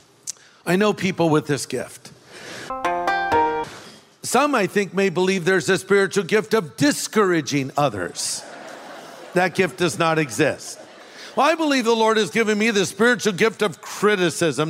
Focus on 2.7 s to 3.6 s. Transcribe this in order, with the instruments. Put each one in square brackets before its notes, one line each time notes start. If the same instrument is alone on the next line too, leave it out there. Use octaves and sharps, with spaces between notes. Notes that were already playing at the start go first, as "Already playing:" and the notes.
Already playing: [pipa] C4
F3
G4
[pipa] D#3 [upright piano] A#4